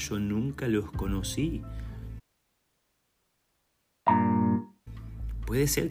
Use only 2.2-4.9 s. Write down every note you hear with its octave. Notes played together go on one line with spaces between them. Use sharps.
G2 A#2 A#5